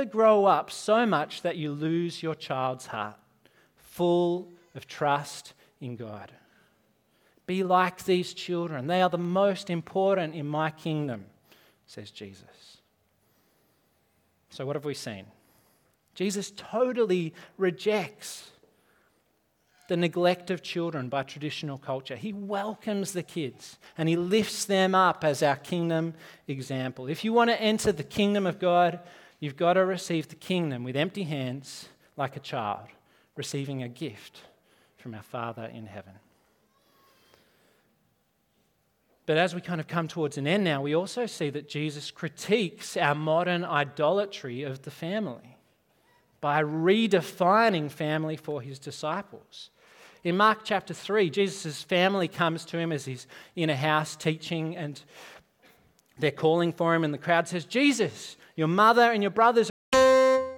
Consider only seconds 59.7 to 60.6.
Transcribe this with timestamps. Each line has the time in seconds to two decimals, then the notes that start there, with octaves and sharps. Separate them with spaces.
59.93 C4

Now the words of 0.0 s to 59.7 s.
grow up so much that you lose your child's heart, full of trust in God. Be like these children. They are the most important in my kingdom, says Jesus. So, what have we seen? Jesus totally rejects the neglect of children by traditional culture. He welcomes the kids and he lifts them up as our kingdom example. If you want to enter the kingdom of God, you've got to receive the kingdom with empty hands like a child, receiving a gift from our Father in heaven. But as we kind of come towards an end now, we also see that Jesus critiques our modern idolatry of the family by redefining family for his disciples. In Mark chapter 3, Jesus' family comes to him as he's in a house teaching, and they're calling for him, and the crowd says, Jesus, your mother and your brothers